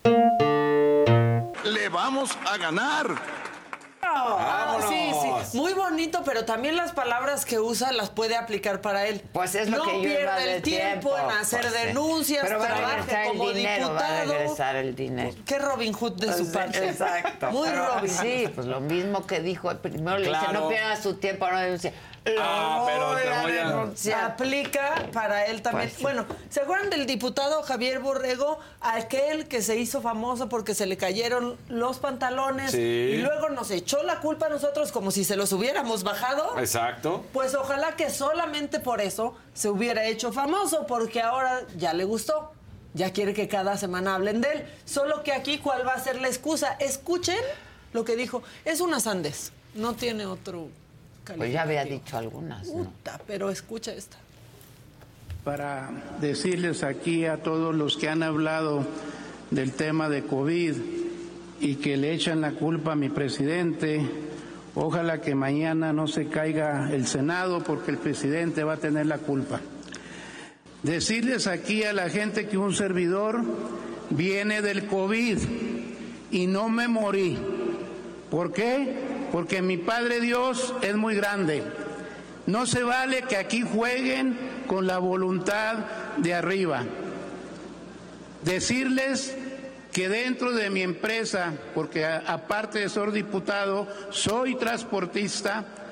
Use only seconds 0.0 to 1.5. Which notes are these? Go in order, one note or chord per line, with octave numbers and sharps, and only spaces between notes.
A#3
D3
A#2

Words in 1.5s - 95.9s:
Le vamos a ganar. Ah, sí, sí. Muy bonito, pero también las palabras que usa las puede aplicar para él. Pues es lo no que yo pierda el tiempo, en hacer Pues denuncias, Pero va trabaje regresar el como dinero, va a diputado. regresar el dinero. Qué Robin Hood de su Sí, parte. Exacto. Muy Robin. Sí, pues lo mismo que dijo. Primero le dice, no pierda su tiempo, dice, lo Ah, pero voy te a voy a- denunciar. Aplica para él también. Pues. Bueno, ¿se acuerdan del diputado Javier Borrego? Aquel que se hizo famoso porque se le cayeron los pantalones Sí. y luego nos echó la culpa a nosotros como si se los hubiéramos bajado. Exacto. Pues ojalá que solamente por eso se hubiera hecho famoso, porque ahora ya le gustó. Ya quiere que cada semana hablen de él. Solo que aquí, ¿cuál va a ser la excusa? Escuchen lo que dijo. Es una sandez. No tiene otro Pues ya había dicho algunas. ¿no? Puta, pero escucha esta. para decirles aquí a todos los que han hablado del tema de COVID y que le echan la culpa a mi presidente, ojalá que mañana no se caiga el Senado porque el presidente va a tener la culpa. Decirles aquí a la gente que un servidor viene del COVID y no me morí. ¿Por qué? Porque mi Padre Dios es muy grande. No se vale que aquí jueguen con la voluntad de arriba. Decirles que dentro de mi empresa, porque aparte de ser diputado, soy transportista,